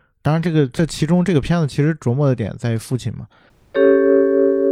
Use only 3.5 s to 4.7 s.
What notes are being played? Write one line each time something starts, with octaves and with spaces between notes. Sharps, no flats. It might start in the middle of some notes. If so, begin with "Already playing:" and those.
C#4 G4 A4 C#5